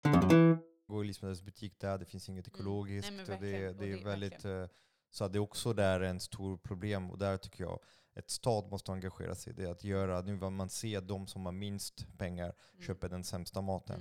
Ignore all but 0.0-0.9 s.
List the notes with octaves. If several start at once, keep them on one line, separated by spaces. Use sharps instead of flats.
D3
F2
F#2
E3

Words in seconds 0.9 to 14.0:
går i livsmedelsbutik där, det finns inget Mm. ekologiskt. Nej, men och det, verkligen. det är det- väldigt, eh, så det är också där en stor problem. Och där tycker jag ett stad måste engagera sig. Det är att göra, nu vad man ser de som har minst pengar Mm. köper den sämsta maten.